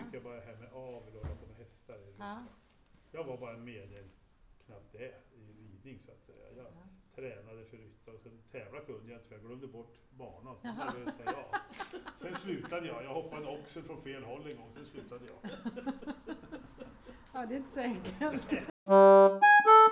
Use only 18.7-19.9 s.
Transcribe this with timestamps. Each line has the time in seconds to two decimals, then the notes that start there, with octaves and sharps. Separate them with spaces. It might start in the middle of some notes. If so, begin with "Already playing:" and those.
18.89 G3
19.42 G#5
19.66 A4